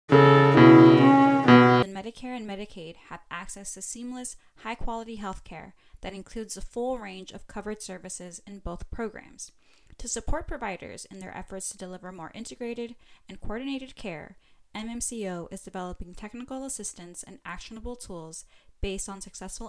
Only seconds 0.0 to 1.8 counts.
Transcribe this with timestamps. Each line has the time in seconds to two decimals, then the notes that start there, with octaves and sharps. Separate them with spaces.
0.11 C#3 A4
0.57 B2 E4
1.02 C#4
1.48 B2 B3